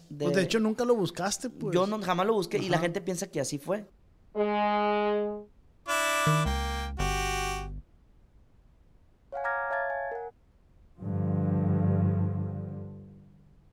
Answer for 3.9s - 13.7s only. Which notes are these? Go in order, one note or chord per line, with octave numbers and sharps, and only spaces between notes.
G#3
D4 E4 D6
D#3
C#2 A#3 G5
G1 F#4 G4
C#5 F5 F#5 G#5
A#5 D6 F6 G#6 A#6
C#5 E5 F5 A5 G#6 A6
G#5
A#4 F#5
G2 D3 F3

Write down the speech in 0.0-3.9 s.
de- Pues de hecho nunca lo buscaste, pues. yo no, jamás lo busqué y la gente piensa que así fue.